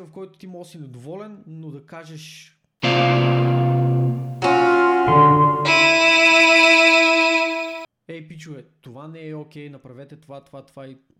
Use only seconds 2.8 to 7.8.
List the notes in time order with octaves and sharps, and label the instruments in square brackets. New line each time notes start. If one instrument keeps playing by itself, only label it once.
[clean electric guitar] C3 A#3 F4 C5 D5 F5
[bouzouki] F#3 C#4 [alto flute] F4
[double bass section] D3 [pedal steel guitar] C6
[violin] E4 D#7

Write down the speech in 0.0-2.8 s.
в която ти можеш да си недоволен, но да кажеш